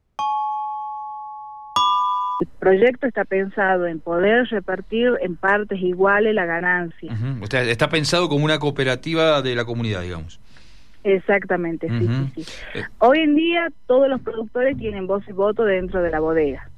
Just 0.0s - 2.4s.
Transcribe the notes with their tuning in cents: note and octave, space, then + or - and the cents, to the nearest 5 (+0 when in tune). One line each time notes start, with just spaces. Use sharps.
G#5 +40 C#6 +0
B5 +15 D6 +25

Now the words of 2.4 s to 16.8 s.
proyecto está pensado en poder repartir en partes iguales la ganancia. está pensado como una cooperativa de la comunidad, digamos. Exactamente, sí, sí, sí. Eh. Hoy en día todos los productores tienen voz y voto dentro de la bodega.